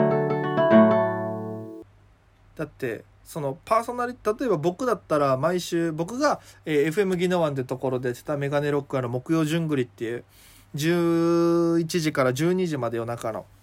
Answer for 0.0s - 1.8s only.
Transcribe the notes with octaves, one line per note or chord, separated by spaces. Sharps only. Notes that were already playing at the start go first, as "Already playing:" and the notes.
Already playing: D3 F#3 A3
A4
A4
F#4
E4
A2 F#3 A3 F#4
A4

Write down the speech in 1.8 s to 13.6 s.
だって、そのパーソナリティ、例えば僕だったら毎週、僕が、えー、FM ギノワンってところでしたメガネロックあの木曜順繰りっていう、11時から12時まで夜中の